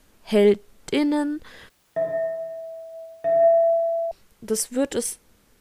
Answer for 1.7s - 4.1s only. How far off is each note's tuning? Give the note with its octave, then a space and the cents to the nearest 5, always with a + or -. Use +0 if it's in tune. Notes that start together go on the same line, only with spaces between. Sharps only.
E5 -15
E5 +20